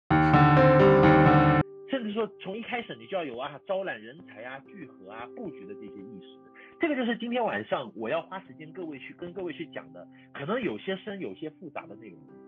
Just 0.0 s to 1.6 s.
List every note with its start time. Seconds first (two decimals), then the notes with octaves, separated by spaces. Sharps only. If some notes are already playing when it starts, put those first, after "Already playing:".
0.10 D#2
0.33 D3
0.57 C4
0.79 G3
1.03 D#2
1.26 D3